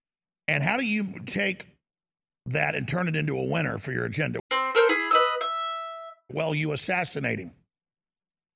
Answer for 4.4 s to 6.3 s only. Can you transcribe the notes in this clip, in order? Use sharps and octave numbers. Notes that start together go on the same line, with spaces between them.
C4
A4 A#4 C5
E4 G#4
B4 D#5 E6
E5